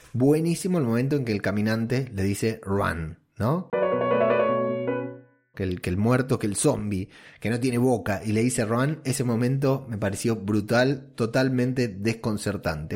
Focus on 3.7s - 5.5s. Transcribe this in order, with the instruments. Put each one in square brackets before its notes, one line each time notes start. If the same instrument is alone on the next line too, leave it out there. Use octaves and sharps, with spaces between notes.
[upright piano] F#3 B4 D5
C#5
B2 B4
C#5
A3 B4 D5
C#5 E5
A3 B4 D5
C#5
B2
B2
C#4 B4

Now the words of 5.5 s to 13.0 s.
Que el, que el muerto, que el zombie, que no tiene boca, y le dice Roan, ese momento me pareció brutal, totalmente desconcertante.